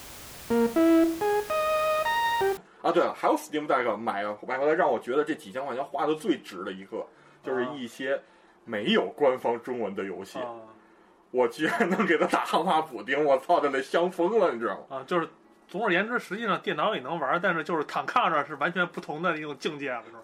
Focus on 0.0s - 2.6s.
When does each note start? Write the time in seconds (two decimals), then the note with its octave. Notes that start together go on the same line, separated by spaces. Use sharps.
0.50 A#3
0.76 E4
1.21 G#4
1.50 D#5
2.05 A#5
2.41 G4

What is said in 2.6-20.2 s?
啊，对了，还有 Steam Deck 买买回来让我觉得这几千块钱花的最值的一刻，就是一些没有官方中文的游戏，啊我居然能给他打汉化补丁，我操，这得香疯了，你知道吗？啊，就是总而言之，实际上电脑也能玩，但是就是躺炕上是完全不同的一种境界了，是吧？